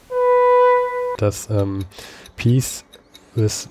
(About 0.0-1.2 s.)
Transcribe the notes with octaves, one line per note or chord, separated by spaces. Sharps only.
B4